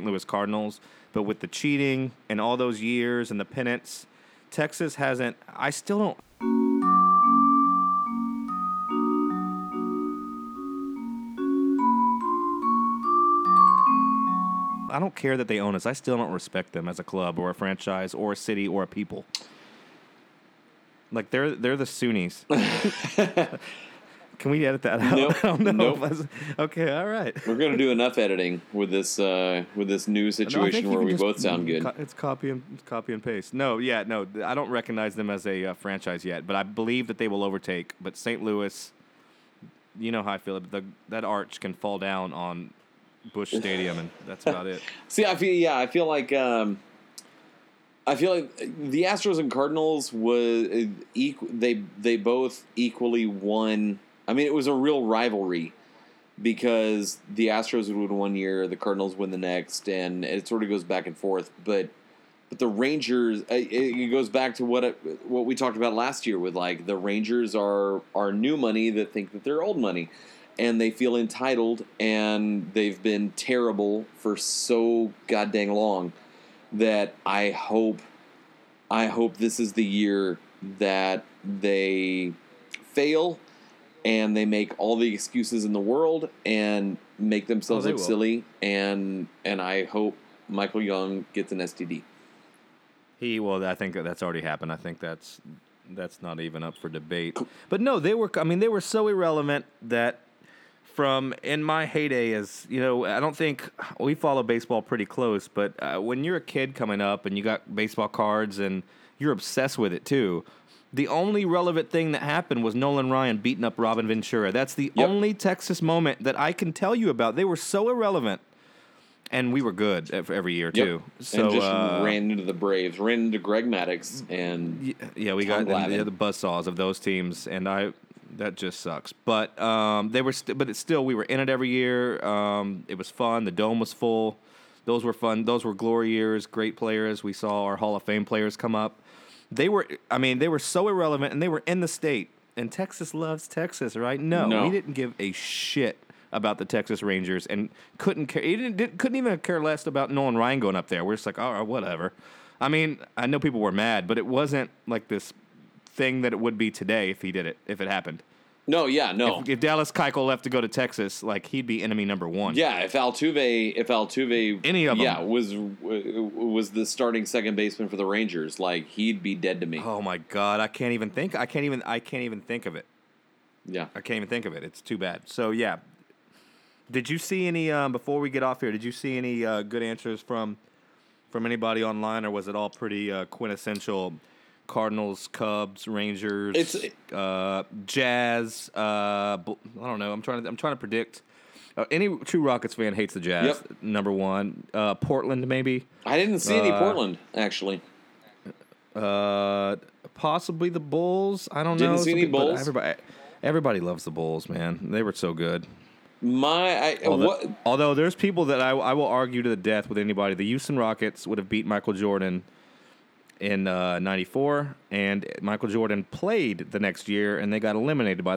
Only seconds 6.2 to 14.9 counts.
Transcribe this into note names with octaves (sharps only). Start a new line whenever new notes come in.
A#3 C#4 F#4
F#3 D6
A#3 C#4
F#3
A#3 C#4
F#3 D#6
A#3 D4 F#4
F#3
A#3 D4 F#4
A#3
C#4 F#4
A#3
C#4 F#4
A#3 B5
D4 F4 C6
A#3 C#6
D4 F4 D6
F#3 D6
C#6
C6
C#6
A3 C4
F#3
A3 C4